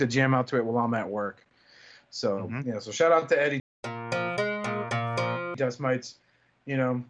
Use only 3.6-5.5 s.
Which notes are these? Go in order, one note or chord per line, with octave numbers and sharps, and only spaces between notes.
A#2
F3
G#3
A#2
A#2
F3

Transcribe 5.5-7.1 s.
Dustmites. You know,